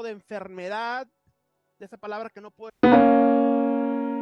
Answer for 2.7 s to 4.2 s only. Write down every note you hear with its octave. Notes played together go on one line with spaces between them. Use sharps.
B3
A#3 C#4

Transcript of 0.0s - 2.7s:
de enfermedad, de esa palabra que no puedo